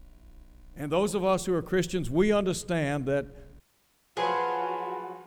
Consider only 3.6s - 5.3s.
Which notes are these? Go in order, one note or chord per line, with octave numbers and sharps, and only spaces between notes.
F3 F#3 F4 F#4 G#4 B4